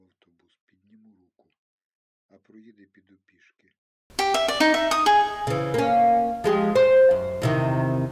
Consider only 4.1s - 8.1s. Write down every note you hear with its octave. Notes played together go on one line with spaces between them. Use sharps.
G4
E5
D5
D#4
E5
D#6
G#4
C#3 E3
A#3 C#4
F3 G#3 G4
C5
F#2
E2 C3 D#3